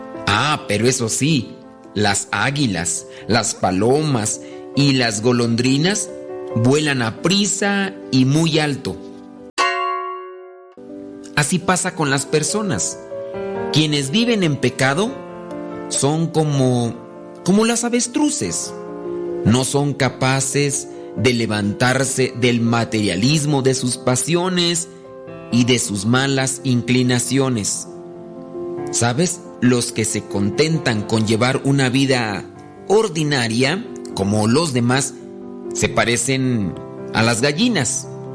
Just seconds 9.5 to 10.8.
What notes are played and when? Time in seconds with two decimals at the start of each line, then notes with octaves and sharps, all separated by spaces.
9.58 F#4 C#5 F5 C6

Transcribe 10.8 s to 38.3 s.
Así pasa con las personas. Quienes viven en pecado son como como las avestruces. No son capaces de levantarse del materialismo de sus pasiones y de sus malas inclinaciones. ¿Sabes? Los que se contentan con llevar una vida ordinaria, como los demás, se parecen a las gallinas.